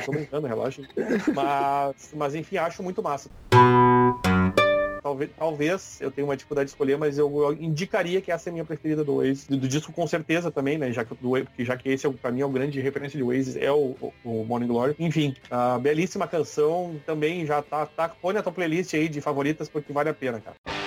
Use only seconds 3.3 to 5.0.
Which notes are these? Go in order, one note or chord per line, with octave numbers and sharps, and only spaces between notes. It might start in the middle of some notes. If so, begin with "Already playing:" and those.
B2
F#2
D5